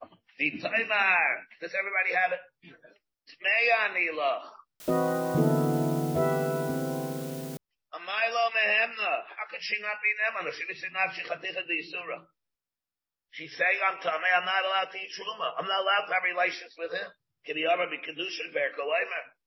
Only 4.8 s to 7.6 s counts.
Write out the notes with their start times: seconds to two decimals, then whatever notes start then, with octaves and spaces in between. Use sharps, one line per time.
4.88 E3 C4 F#4 B4 D#5
5.34 D3 E3 A#3 B3 E4 A4
6.15 G4 B4 E5
6.69 C4